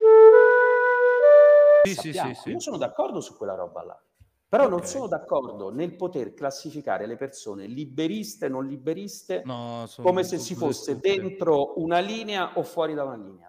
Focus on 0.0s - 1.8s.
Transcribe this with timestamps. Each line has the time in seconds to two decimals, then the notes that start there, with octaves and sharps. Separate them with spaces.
0.02 A4
0.32 B4
1.21 D5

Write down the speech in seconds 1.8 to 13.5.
sì, sappiamo. Sì, sì, Io sono d'accordo su quella roba là, però okay. non sono d'accordo nel poter classificare le persone liberiste non liberiste no, come se si fosse dentro una linea o fuori da una linea.